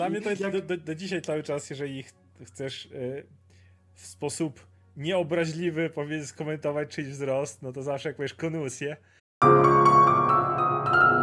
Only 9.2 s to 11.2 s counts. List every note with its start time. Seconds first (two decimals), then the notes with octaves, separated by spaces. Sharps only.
9.42 C#2 C#3 F3 G#3 D6
9.64 C#6
9.85 C#6
10.07 D6
10.29 E6
10.58 D#6
10.86 E6
10.93 F6
11.01 E6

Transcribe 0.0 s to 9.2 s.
Dla mnie to jak... do, do, do dzisiaj cały czas, jeżeli chcesz y, w sposób nieobraźliwy powiedz, skomentować czyjś wzrost, no to zawsze jak powiesz konusję,